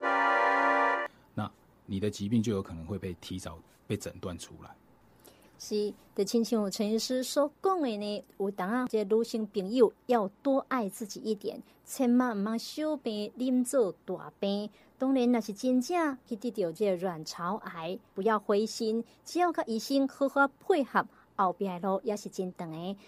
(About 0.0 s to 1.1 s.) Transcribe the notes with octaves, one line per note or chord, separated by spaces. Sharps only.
C#4 F4 G4 A#4 B4 D5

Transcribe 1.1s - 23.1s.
那。你的疾病就有可能会被提早被诊断出来。是就，亲像陈医师所讲的呢，有当啊，这女性朋友要多爱自己一点，千万唔好小病啉做大病。当然，那是真正去得到这卵巢癌，不要灰心，只要跟医生好好配合，后边的路也是真长的。